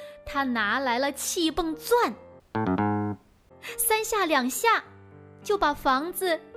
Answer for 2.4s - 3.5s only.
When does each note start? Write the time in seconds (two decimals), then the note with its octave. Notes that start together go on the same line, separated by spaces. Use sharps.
2.55 A2
2.67 F#2
2.78 G#2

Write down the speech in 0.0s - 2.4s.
他拿来了气泵钻，